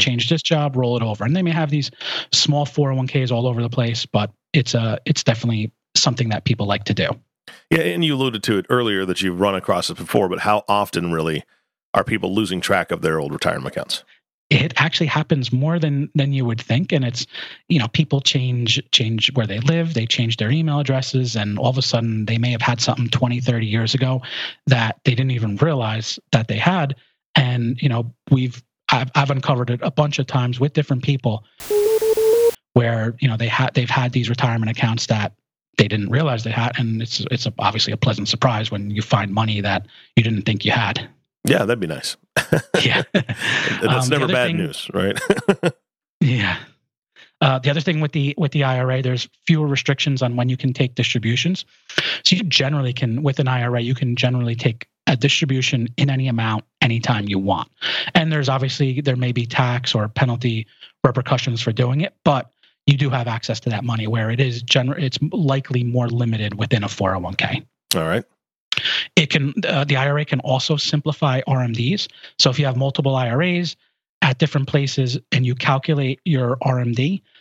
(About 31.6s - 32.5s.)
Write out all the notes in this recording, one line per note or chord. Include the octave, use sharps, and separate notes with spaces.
G#4
A4
A4
A4
A#4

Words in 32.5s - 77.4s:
where you know they had they've had these retirement accounts that they didn't realize they had, and it's it's a, obviously a pleasant surprise when you find money that you didn't think you had. Yeah, that'd be nice. yeah, that's um, never bad thing, news, right? yeah. Uh, the other thing with the with the IRA, there's fewer restrictions on when you can take distributions. So you generally can, with an IRA, you can generally take a distribution in any amount anytime you want. And there's obviously there may be tax or penalty repercussions for doing it, but you do have access to that money where it is gener- it's likely more limited within a 401k. All right. It can uh, the IRA can also simplify RMDs. So if you have multiple IRAs at different places and you calculate your RMD,